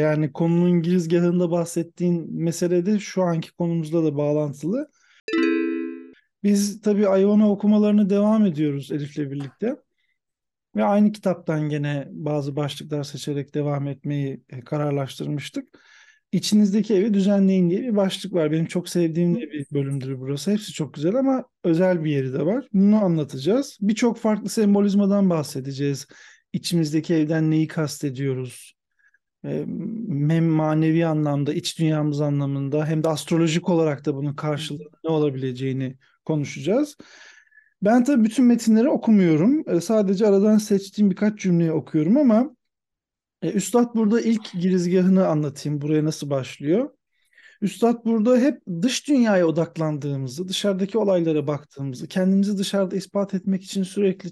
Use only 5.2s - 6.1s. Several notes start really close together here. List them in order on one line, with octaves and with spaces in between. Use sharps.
A4 E4 C4 G#4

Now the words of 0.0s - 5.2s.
Yani konunun girizgahında bahsettiğin mesele de şu anki konumuzla da bağlantılı.